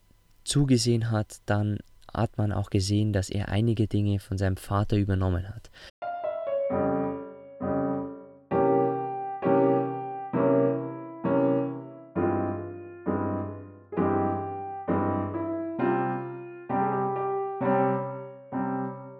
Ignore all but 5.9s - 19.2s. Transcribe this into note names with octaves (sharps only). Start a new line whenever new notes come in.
F5
E5
C#5
F2 C#3 G3
F2 C#3 G3
C3 E3 A#3 C#4 G4
C3 E3 A#3 C#4 G4
C3 E3 A#3 C#4 E4
C3 E3 A#3 C#4
G2 E3 G#3 C4 F4
G2 E3 G#3 C4
G#4
G2 E3 G#3 C4 G4
G2 E3 G#3 C4
E4
C3 G3 C4 F4
C3 G3 C4 G4
G#4
G4
G4
C3 G3 C4 C#5
C3 G3 C4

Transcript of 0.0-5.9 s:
zugesehen hat, dann hat man auch gesehen, dass er einige Dinge von seinem Vater übernommen hat.